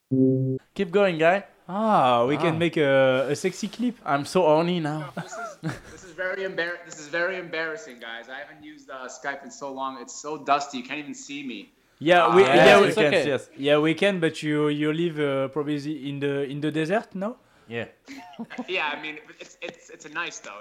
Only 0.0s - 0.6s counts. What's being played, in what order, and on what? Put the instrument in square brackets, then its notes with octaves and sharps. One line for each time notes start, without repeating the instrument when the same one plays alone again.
[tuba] C3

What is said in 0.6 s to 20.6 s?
Keep going, guy. ah, we Ah. can make a, a sexy clip. I'm so horny now. This is this is very embar- This is very embarrassing, guys. I haven't used uh, Skype in so long. It's so dusty. You can't even see me. Yeah, Ah, we, yes, yeah, we we can, can. yes. Yeah, we can, but you you live uh, probably in the in the desert, no? Yeah. Yeah, I mean, it's it's it's a nice though.